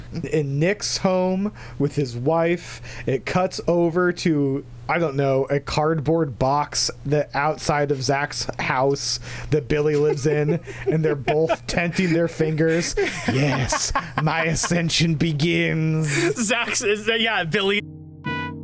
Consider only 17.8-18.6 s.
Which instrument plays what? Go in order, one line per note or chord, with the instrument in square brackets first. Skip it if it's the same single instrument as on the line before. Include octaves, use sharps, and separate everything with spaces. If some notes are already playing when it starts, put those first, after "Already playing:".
Already playing: [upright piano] F#1 F#2 D#3
[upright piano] F#2 D#3 A#3 [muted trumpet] B4